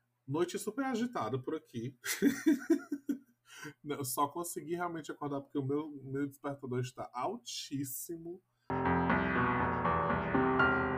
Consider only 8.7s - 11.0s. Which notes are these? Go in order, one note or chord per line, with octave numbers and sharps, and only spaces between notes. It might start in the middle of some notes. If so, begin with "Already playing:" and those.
Already playing: F1 C3
F2
C2
B2
F1
E2
C2
C3
E1 F6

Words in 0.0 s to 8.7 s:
noite super agitada por aqui. Eu só consegui realmente acordar porque o meu, meu despertador está altíssimo.